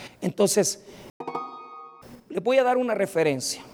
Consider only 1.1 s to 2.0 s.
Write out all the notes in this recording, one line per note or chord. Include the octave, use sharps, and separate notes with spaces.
D#6
C#6
D#6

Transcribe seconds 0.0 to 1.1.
Entonces,